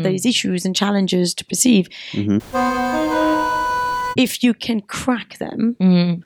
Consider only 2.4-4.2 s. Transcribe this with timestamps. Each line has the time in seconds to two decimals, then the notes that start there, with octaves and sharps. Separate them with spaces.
2.54 B3 C5
2.73 B3
2.92 D#4
3.11 D#4 B4